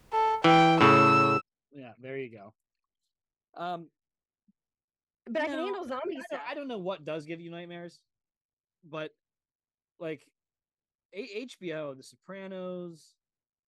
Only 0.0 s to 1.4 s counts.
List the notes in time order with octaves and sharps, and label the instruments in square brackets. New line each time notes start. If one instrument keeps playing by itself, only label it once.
[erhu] A4
[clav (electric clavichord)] E3 [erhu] G5
[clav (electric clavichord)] A2 C#3 [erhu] E6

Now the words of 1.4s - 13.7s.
Yeah, there you go. Um, But I can No, handle zombie I don't, I don't know what does give you nightmares, but like A- HBO, The Sopranos,